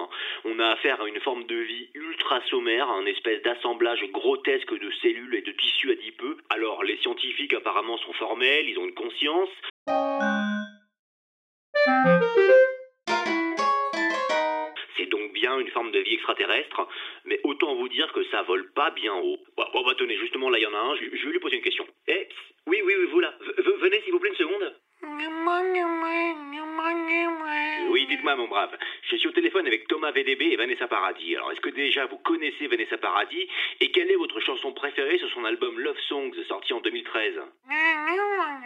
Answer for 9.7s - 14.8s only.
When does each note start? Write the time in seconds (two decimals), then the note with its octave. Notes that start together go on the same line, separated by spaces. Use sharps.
9.88 C#4 D#5 G5
10.20 G#3 F#6 G6
11.75 D5
11.87 C4
12.05 F3
12.21 A#4
12.37 G4
12.49 C5
13.07 F4 A#4 F5
13.26 E4 F#4
13.57 G#4 C#5
13.93 E4 A5
14.10 C5 C#5
14.29 D#4 A#4 F#5 B5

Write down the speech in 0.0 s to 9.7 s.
Hein. On a affaire à une forme de vie ultra sommaire, un espèce d'assemblage grotesque de cellules et de tissus adipeux. Alors les scientifiques apparemment sont formels, ils ont une conscience,